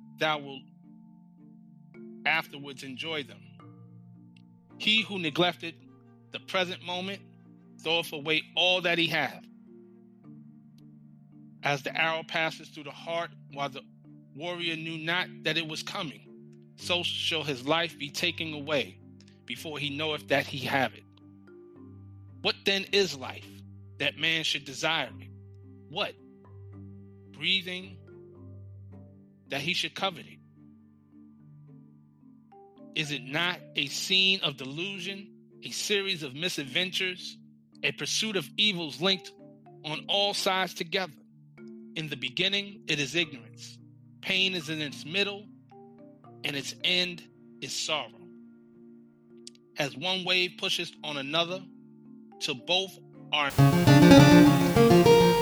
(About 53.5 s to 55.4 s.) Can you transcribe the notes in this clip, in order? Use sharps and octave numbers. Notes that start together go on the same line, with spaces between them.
C#3
F3
C#3 D4
F3 D4
C#4
C#3 D4
F3
C#3 C#4
F3
C#3 A#3
F3 F4
C#3 A#4
F3